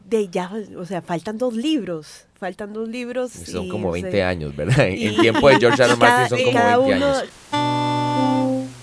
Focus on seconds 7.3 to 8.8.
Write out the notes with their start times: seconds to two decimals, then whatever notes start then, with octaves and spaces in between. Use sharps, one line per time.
7.53 B2 D4
8.15 C4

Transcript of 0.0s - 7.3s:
De ya, o sea, faltan dos libros. Faltan dos libros. Son y, como o sea, 20 años, ¿verdad? En, en y- tiempo de George R. Martin son como cada 20 uno, años.